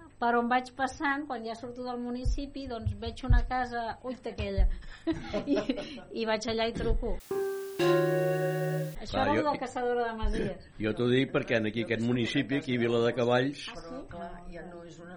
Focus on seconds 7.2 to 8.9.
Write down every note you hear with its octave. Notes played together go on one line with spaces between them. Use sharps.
G4
D#3 F4 F#4 C#5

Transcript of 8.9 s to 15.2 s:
Això Clar, era jo- la caçadora de Masies. Jo t'ho dic perquè en aquí aquest municipi, aquí a Vila de Cavalls, Però, clar, ja no és una...